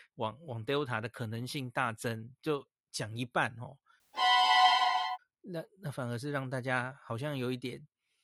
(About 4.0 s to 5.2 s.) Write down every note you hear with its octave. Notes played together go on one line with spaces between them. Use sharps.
F#5 A5 B5 C6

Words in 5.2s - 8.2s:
那那反而是让大家好像有一点